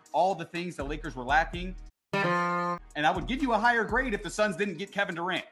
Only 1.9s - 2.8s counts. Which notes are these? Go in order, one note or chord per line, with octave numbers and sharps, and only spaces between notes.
G3
F3